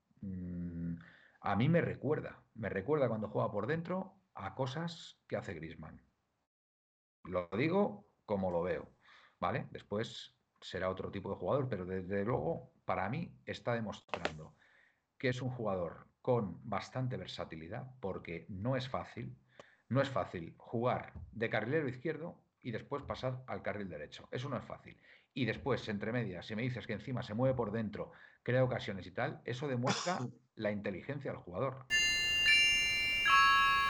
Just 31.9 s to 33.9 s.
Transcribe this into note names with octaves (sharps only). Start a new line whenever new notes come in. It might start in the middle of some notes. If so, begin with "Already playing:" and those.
Already playing: A6 C7 F7
A6 D7 F7
C#6 E6 G#6